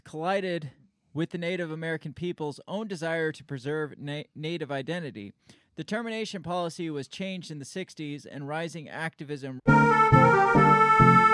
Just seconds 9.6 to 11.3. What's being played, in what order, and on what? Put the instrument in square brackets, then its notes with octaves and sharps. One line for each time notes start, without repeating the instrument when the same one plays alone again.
[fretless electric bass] D3 A3 C4 [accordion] A#4
[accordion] A4
[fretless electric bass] C3 E3 A3 C4 [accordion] A4
[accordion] A#4
G4
A#4
[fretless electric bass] D3 G3 A#3 D4 [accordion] A4
[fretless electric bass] C3 F3 A3